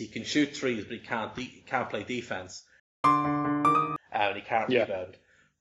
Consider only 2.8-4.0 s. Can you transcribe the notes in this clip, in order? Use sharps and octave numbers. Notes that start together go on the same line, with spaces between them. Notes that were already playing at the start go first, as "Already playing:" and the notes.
D3 C6 D6
D3
D3
D#3 D6
D#6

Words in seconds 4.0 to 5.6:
uh, and he can't Yeah. rebound,